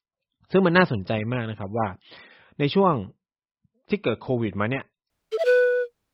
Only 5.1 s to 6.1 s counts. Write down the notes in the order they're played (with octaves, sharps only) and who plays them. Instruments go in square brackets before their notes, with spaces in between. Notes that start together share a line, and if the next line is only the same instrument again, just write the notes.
[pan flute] A4
E5
B4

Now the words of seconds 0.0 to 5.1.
ซึ่งมันน่าสนใจมากนะครับว่าในช่วงที่เกิดโควิดมาเนี่ย